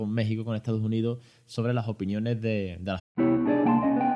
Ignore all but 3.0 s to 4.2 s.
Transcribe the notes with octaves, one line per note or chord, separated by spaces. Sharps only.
C2 B3 E4 G4 C#5
D4 D#4 G#4 C5 D5
C2 A#3 G5 A5 C6
C#4 D#5
B3 G5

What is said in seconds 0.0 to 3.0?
con México, con Estados Unidos, sobre las opiniones de,